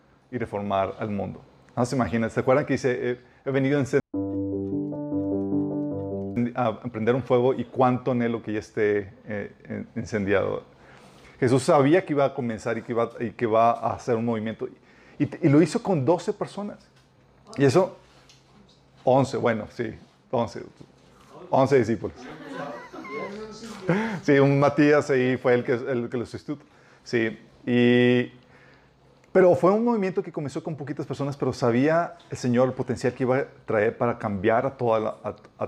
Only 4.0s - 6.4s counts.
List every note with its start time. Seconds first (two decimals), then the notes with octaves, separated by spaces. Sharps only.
4.14 G2
4.33 G2
4.52 G3
4.72 D3
4.92 D4
5.12 G2
5.32 G3
5.52 D3
5.71 D4
5.91 G2
6.11 G3